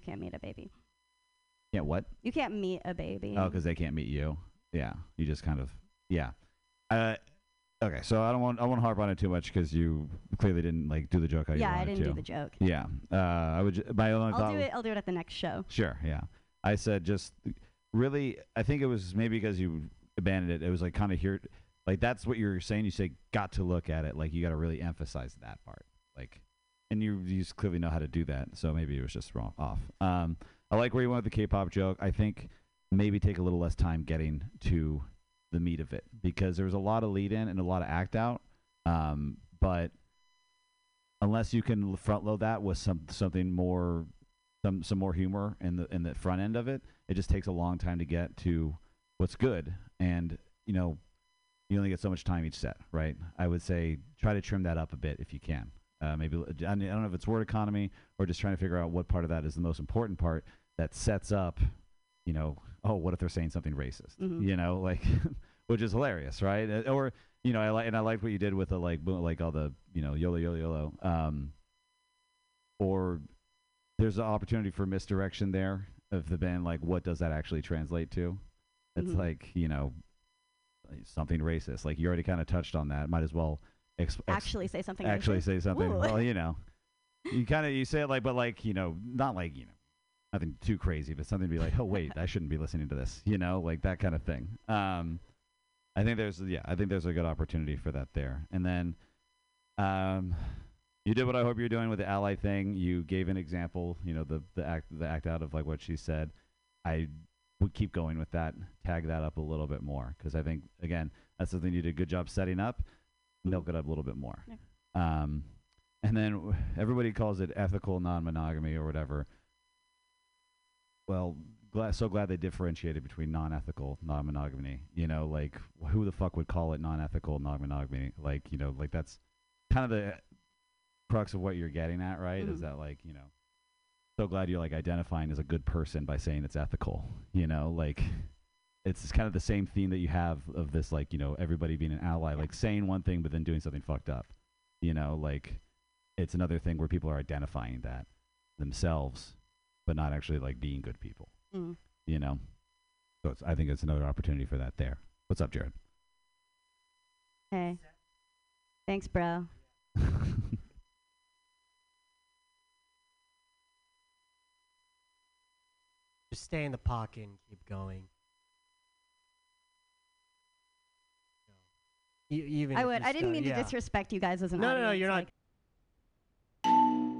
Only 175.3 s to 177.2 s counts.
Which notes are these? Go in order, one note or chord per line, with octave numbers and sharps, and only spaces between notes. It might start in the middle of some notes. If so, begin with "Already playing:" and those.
B1 A5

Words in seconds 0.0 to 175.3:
can't meet a baby. Yeah. What? You can't meet a baby. Oh, because they can't meet you. Yeah. You just kind of yeah. Uh, Okay, so I don't want I won't harp on it too much because you clearly didn't like do the joke how you Yeah, I didn't do the joke. Yeah, uh, I would. Ju- my only I'll thought do it. I'll do it at the next show. Sure, yeah. I said just really. I think it was maybe because you abandoned it. It was like kind of here, like that's what you're saying. You say got to look at it. Like you got to really emphasize that part. Like, and you you just clearly know how to do that. So maybe it was just wrong off. Um, I like where you went with the K-pop joke. I think maybe take a little less time getting to the meat of it because there was a lot of lead in and a lot of act out. Um, but unless you can front load that with some something more some some more humor in the in the front end of it it just takes a long time to get to what's good and you know you only get so much time each set right i would say try to trim that up a bit if you can uh, maybe I don't know if it's word economy or just trying to figure out what part of that is the most important part that sets up you know oh what if they're saying something racist Mhm. you know like which is hilarious right Uh, or you know i like and i liked what you did with the like bo- like all the you know yolo yolo yolo um or there's an opportunity for misdirection there of the band like what does that actually translate to it's Mhm. like you know something racist like you already kind of touched on that might as well ex- Actually say something actually say something Ooh. well you know you kind of you say it like but like you know not like you know nothing too crazy but something to be like oh wait i shouldn't be listening to this you know like that kind of thing um i think there's yeah i think there's a good opportunity for that there and then um you did what I hope you're doing with the ally thing. You gave an example, you know, the the act the act out of like what she said. I would keep going with that. Tag that up a little bit more because I think again that's something you did a good job setting up. Milk it up a little bit more. Um, and then w- everybody calls it ethical non-monogamy or whatever. Well, glad, so glad they differentiated between non-ethical non-monogamy. You know, like who the fuck would call it non-ethical non-monogamy? Like, you know, like that's kind of the crux of what you're getting at, right? Is Mhm. that like, you know, so glad you're like identifying as a good person by saying it's ethical. You know, like it's kind of the same theme that you have of this, like, you know, everybody being an ally, like saying one thing but then doing something fucked up. You know, like it's another thing where people are identifying that themselves, but not actually like being good people. Mm. You know, so it's, I think it's another opportunity for that there. What's up, Jared? Hey. Thanks, bro. Just stay in the pocket and keep going. E- even I would. I didn't mean yeah. to disrespect you guys as an No, no, no. audience You're not. like